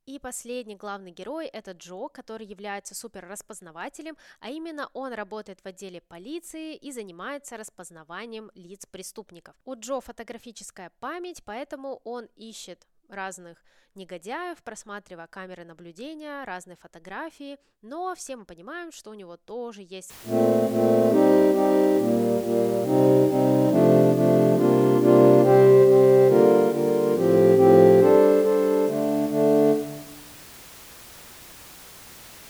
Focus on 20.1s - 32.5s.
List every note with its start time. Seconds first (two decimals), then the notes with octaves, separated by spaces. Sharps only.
20.25 A#2 A3 C4
20.68 A#2 A3 C4
21.12 G3 C4 D#4 G4
21.54 G3 C4 D#4 G4
21.96 A#2 G3 A#3
22.39 A#2 G3 A#3
22.83 C3 G3 C4 D#4
23.27 C3 G3 C4 D#4
23.69 C3 F3 A3 D4
24.13 C3 F3 A3 D4
24.55 C3 G3 A#3 D4 F4
24.98 C3 G3 A#3 D4 F4
25.41 C3 G3 C4 G4 C5
25.84 C3 G3 C4 G4 C5
26.27 D3 G3 A#3 F4 A#4
26.70 D3 G3 A#3 F4 A#4
27.14 A2 F3 C4 G4
27.57 A2 F3 C4 G4
27.99 G3 D4 A4 C5
28.43 G3 D4 A4 C5
28.86 D3 A3 D4
29.28 D3 A3 D4